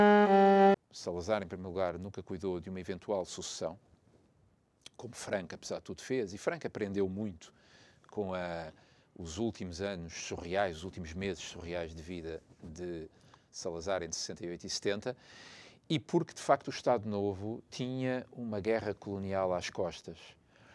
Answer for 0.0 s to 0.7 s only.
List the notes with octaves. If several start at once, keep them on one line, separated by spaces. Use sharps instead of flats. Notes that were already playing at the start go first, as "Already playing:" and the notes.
Already playing: G#3
G3